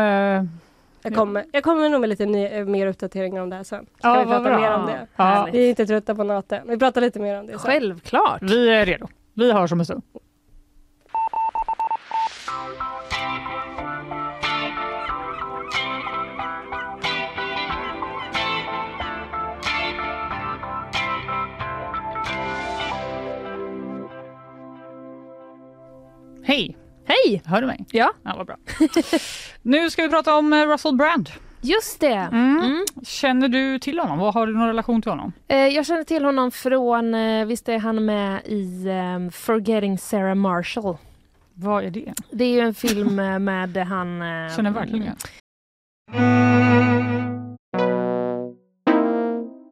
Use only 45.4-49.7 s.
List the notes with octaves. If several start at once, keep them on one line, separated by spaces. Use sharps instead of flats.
A2 B3
B2 F#3 B4
A#3 C4 D#4 E4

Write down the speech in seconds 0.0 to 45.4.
Eh, Jag kommer, jag kommer nog med lite ny, eh, mer uppdateringar om det här sen. Ska Ja, vi prata bra. mer om det? Ja. Vi är inte trötta på NATO. Vi pratar lite mer om det sen. Självklart. vi är redo. Vi hörs om en stund. Hej! Hej! Hör du mig? Ja. Ja, vad bra. nu ska vi prata om eh, Russell Brand. Just det! Mm. Mm. Känner du till honom? Vad Har du någon relation till honom? Eh, jag känner till honom från, eh, visst är han med i eh, Forgetting Sarah Marshall. Vad är det? Det är ju en film eh, med han Känner verkligen igen.